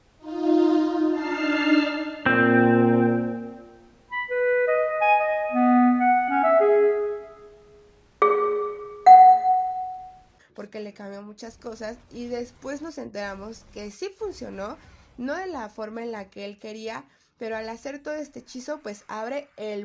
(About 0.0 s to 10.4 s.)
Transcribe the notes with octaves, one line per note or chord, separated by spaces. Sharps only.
D#4 F4
D4 D#4 A5 F6 C7
A#2 C4
B5
B4
D#5
G#5
D#5
B3
F#5
C#4
E5
G#4
G#4
F#5